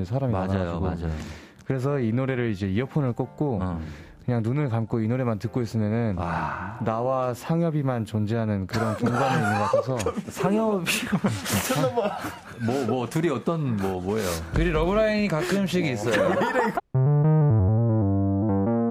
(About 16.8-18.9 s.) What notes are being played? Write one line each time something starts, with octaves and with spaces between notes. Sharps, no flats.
C3
D3
D#3
D3
A2
F#2
A2
A#2
A2
G2
A2
G2
A#2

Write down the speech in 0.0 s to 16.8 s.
사람이 맞아요, 많아가지고. 맞아요. 어. 그래서 이 노래를 이제 이어폰을 꽂고 그냥 눈을 감고 이 노래만 듣고 있으면은 나와 상엽이만 존재하는 그런 공간에 있는 것 같아서 상엽이 뭐, 뭐, 둘이 어떤, 뭐, 뭐예요? 둘이 러브라인이 가끔씩 있어요.